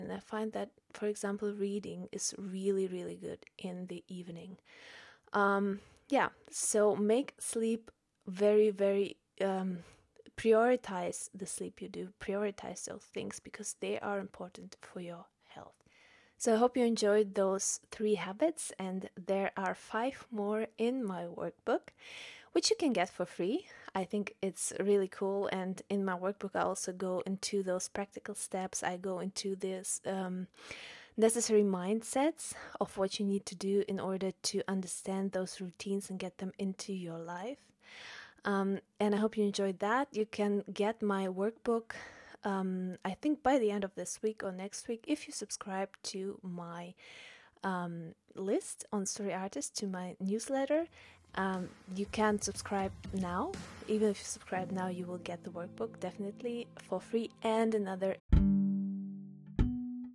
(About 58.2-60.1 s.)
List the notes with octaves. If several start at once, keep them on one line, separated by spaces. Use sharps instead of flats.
D3 G3
B3